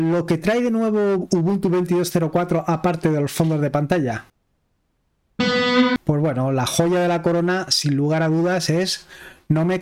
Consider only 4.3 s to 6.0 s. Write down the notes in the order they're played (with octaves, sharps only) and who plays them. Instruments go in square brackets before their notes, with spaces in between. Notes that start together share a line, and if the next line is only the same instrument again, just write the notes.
[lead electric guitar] B3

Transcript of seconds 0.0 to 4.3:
lo que trae de nuevo Ubuntu 22.04 aparte de los fondos de pantalla,